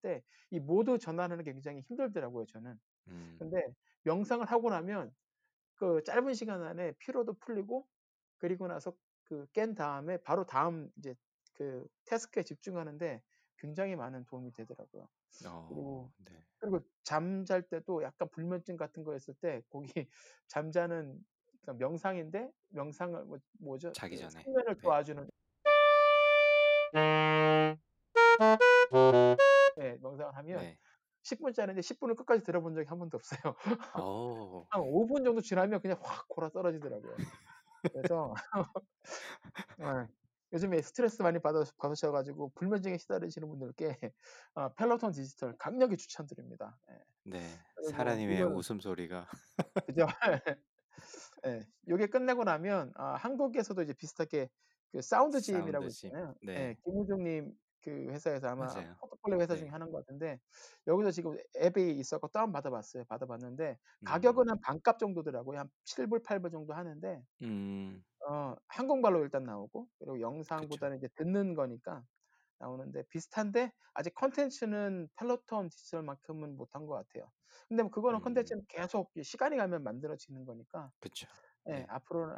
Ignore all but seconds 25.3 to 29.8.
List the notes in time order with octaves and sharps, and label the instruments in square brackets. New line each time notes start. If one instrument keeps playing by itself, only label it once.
[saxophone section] D5
D#3
[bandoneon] A#4
A3
B4
C3
B2
C#5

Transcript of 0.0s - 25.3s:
때이 모두 전환하는 게 굉장히 힘들더라고요 저는. 음. 근데 명상을 하고 나면 그 짧은 시간 안에 피로도 풀리고 그리고 나서 그깬 다음에 바로 다음 이제 그 태스크에 집중하는데 굉장히 많은 도움이 되더라고요. 그리고 어 네. 그리고 잠잘 때도 약간 불면증 같은 거 있을 때 거기 잠자는 그러니까 명상인데 명상을 뭐 뭐죠? 자기 그 전에. 숙면을 네. 도와주는